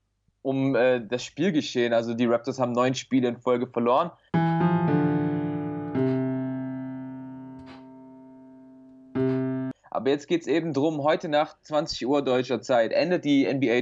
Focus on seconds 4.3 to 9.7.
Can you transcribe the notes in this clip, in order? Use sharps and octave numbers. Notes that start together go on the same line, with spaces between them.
E3
F3
D3
C3
C3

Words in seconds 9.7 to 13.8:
Aber jetzt geht es eben drum, heute Nacht 20 Uhr deutscher Zeit endet die NBA